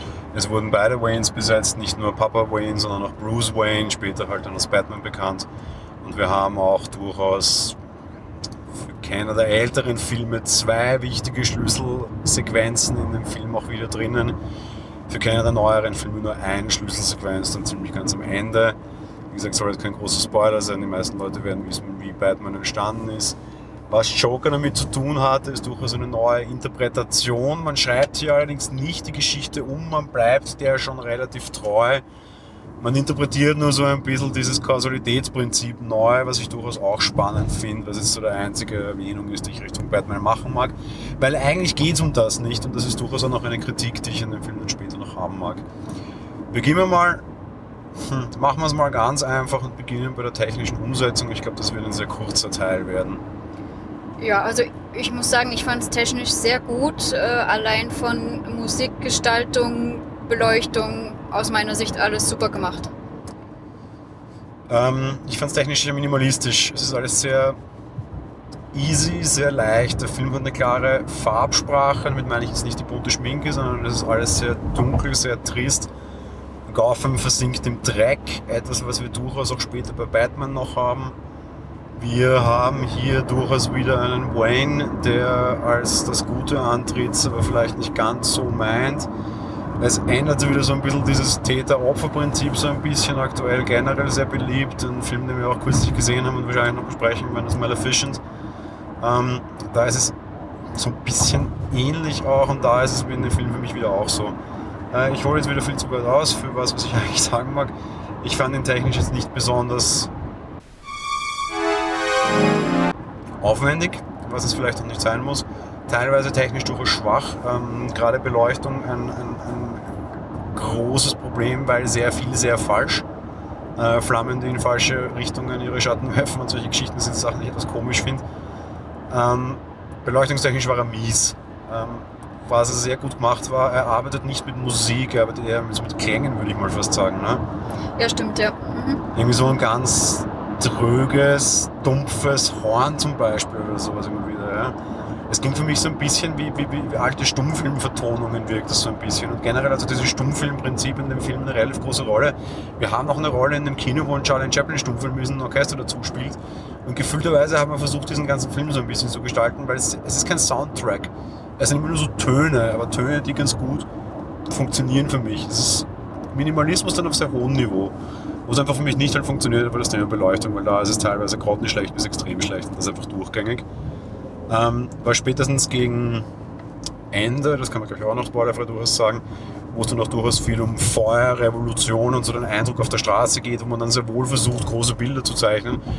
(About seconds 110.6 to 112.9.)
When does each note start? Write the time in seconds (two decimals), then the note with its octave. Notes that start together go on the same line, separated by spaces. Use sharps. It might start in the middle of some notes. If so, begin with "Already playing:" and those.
110.82 C#6 D6
111.48 E4 G#4 F#5 A5
111.86 C5 G5 C#6 D#6 F#6 A#6
112.20 A#2 D#3 F#3 G#3 G#4 D#7
112.55 F3 C4 D4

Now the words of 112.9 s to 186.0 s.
aufwendig, was es vielleicht auch nicht sein muss. Teilweise technisch durchaus schwach. Ähm, gerade Beleuchtung ein, ein, ein, großes Problem, weil sehr viel sehr falsch. Äh, Flammen, die in falsche Richtungen ihre Schatten werfen und solche Geschichten sind Sachen, die ich etwas komisch finde. Ähm, beleuchtungstechnisch war er mies. Ähm, was er sehr gut gemacht war, er arbeitet nicht mit Musik, er arbeitet eher mit, Klängen, würde ich mal fast sagen. Ne? Ja, stimmt, ja. Mhm. Irgendwie so ein ganz tröges, dumpfes Horn zum Beispiel oder sowas immer wieder. Ja. Es klingt für mich so ein bisschen wie, wie, wie alte Stummfilmvertonungen wirkt das so ein bisschen. Und generell also dieses Stummfilmprinzip in dem Film eine relativ große Rolle. Wir haben auch eine Rolle in dem Kino, wo ein Charlie Chaplin Stummfilm ist ein Orchester dazu spielt. Und gefühlterweise haben wir versucht, diesen ganzen Film so ein bisschen zu gestalten, weil es, es ist kein Soundtrack. Es sind immer nur so Töne, aber Töne, die ganz gut funktionieren für mich. Es ist Minimalismus dann auf sehr hohem Niveau. Wo es einfach für mich nicht halt funktioniert, weil das Thema Beleuchtung, weil da ist es teilweise gerade nicht schlecht bis extrem schlecht und das ist einfach durchgängig. Ähm, weil spätestens gegen Ende, das kann man glaube ich auch noch spoilerfrei durchaus sagen, wo es dann auch durchaus viel um Feuer, Revolution und so den Eindruck auf der Straße geht, wo man dann sehr wohl versucht, große Bilder zu zeichnen,